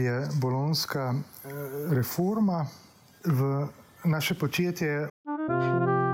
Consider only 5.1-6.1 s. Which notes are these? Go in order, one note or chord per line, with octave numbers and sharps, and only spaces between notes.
D4
D#4
C3 F4
F3
F4
G4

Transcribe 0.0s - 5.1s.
je bolonska eh, reforma v naše početje